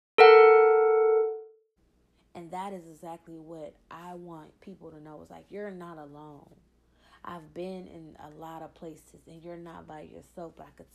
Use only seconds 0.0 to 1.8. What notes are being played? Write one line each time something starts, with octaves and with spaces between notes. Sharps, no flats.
A4 A#4 F#5